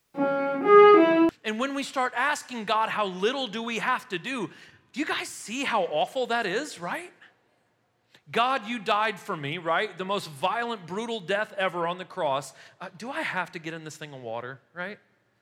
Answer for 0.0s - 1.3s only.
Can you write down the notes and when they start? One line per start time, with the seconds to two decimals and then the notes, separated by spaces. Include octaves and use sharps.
0.17 C#4
0.64 G#4
0.97 E4